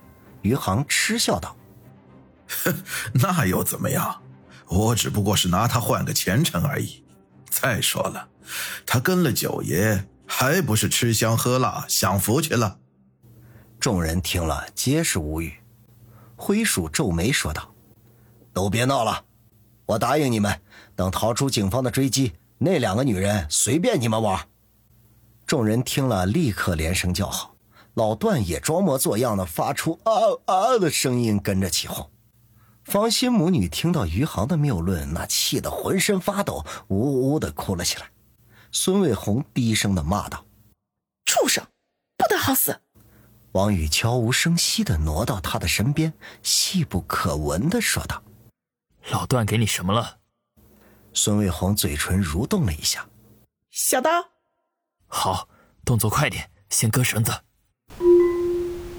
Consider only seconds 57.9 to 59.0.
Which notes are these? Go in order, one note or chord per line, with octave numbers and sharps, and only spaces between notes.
F4
F#4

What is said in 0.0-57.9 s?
余杭嗤笑道：“哼，那又怎么样？”我只不过是拿他换个前程而已。再说了，他跟了九爷，还不是吃香喝辣享福去了？众人听了皆是无语。灰鼠皱眉说道：“都别闹了，我答应你们，等逃出警方的追击，那两个女人随便你们玩。”众人听了，立刻连声叫好。老段也装模作样的发出啊啊的声音，跟着起哄。方心母女听到余杭的谬论，那气得浑身发抖，呜呜的哭了起来。孙卫红低声的骂道：“畜生，不得好死！”王宇悄无声息的挪到他的身边，细不可闻的说道：“老段给你什么了？”孙卫红嘴唇蠕动了一下：“小刀。”好，动作快点，先割绳子。